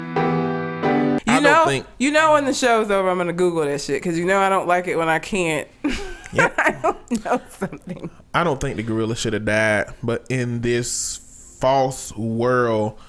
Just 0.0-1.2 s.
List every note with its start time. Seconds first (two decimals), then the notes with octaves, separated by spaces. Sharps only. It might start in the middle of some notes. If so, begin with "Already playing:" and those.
Already playing: E3 B3
0.16 E3 B3 G4
0.83 D3 B3 D4 G4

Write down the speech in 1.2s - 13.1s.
You I know, don't think. you know when the show's over, I'm gonna Google that shit because you know I don't like it when I can't. Yep. I don't know something. I don't think the gorilla should have died, but in this false world